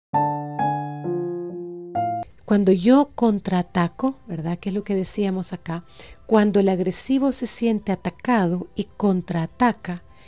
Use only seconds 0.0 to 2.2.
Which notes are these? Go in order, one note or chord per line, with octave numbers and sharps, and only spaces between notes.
D3 A5
D3 G#5
F3
F3
A2 F5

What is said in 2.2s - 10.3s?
cuando yo contraataco, ¿verdad? Que es lo que decíamos acá, cuando el agresivo se siente atacado y contraataca,